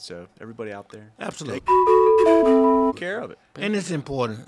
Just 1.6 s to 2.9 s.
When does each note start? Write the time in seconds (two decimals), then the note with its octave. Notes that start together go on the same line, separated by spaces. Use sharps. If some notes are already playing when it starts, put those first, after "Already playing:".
1.68 F#4 B5
1.86 F#4 A4
2.06 A4
2.18 F#4
2.25 E4 E5
2.45 C4 A4
2.64 B5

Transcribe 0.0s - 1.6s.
So everybody out there, Absolutely.